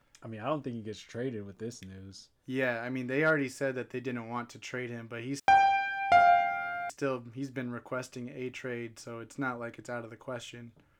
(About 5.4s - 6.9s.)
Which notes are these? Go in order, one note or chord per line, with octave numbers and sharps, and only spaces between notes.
G5
F5